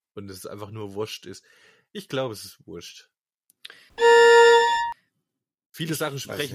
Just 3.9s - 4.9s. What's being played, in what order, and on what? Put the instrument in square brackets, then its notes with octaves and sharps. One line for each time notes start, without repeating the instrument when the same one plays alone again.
[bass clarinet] A#4 [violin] A#5 A6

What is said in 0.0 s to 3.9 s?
und es einfach nur wurscht ist. Ich glaube, es ist wurscht.